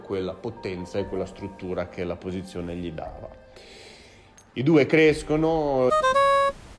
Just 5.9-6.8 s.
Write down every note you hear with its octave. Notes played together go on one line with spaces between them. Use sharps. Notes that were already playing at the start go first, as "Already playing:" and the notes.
D#5
C5
C#5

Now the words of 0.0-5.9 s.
quella potenza e quella struttura che la posizione gli dava. I due crescono,